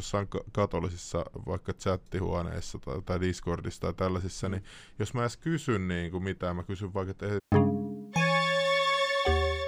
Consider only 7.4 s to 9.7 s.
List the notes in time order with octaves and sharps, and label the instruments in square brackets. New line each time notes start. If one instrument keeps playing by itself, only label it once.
[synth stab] G2 C#3 [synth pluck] G#3 G#4 F5
[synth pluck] E3 [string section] C#5 C#6 A6 [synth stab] G#5
[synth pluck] D#2 G4 F#5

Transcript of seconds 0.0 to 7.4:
jossain katolisissa, vaikka chattihuoneissa tai, tai Discordissa tai tällaisissa, niin jos mä edes kysyn niinku mitään, mä kysyn vaikka, että